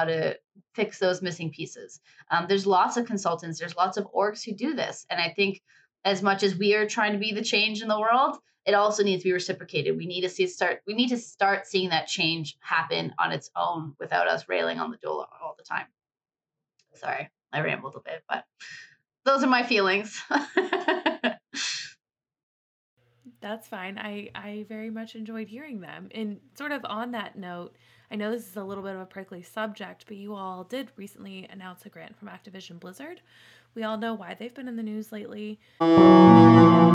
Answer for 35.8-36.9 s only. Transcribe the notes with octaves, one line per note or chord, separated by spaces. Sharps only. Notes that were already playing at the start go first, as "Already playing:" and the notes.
Already playing: E3
F#3
A#2
F3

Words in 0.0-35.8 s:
to fix those missing pieces. Um, there's lots of consultants, there's lots of orgs who do this. And I think as much as we are trying to be the change in the world, it also needs to be reciprocated. We need to see start we need to start seeing that change happen on its own without us railing on the door all the time. Sorry, I rambled a bit, but those are my feelings. That's fine. I I very much enjoyed hearing them. And sort of on that note, I know this is a little bit of a prickly subject, but you all did recently announce a grant from Activision Blizzard. We all know why they've been in the news lately.